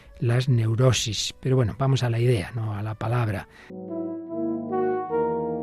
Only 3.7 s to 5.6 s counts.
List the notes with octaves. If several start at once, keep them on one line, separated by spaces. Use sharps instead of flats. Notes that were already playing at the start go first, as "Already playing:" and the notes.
Already playing: G#2 F#3 B3
E4
G#2 D#3 A#3 E4
F#4
E2 D#3 A#3 A#4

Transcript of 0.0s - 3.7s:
las neurosis. Pero bueno, vamos a la idea, no a la palabra.